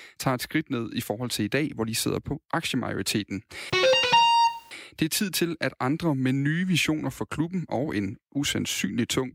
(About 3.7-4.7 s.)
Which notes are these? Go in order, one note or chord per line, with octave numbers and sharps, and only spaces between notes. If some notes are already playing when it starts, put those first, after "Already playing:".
F#4
C5
A#5
B4
A#5